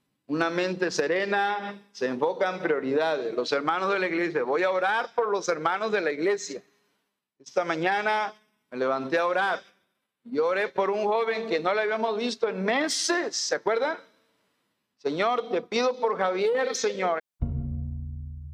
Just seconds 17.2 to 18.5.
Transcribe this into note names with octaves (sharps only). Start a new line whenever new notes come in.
G1 D#2 C#3 A#3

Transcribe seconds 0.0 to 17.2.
Una mente serena se enfoca en prioridades. Los hermanos de la iglesia. Voy a orar por los hermanos de la iglesia. Esta mañana me levanté a orar. Y oré por un joven que no le habíamos visto en meses. ¿Se acuerdan? Señor, te pido por Javier, Señor.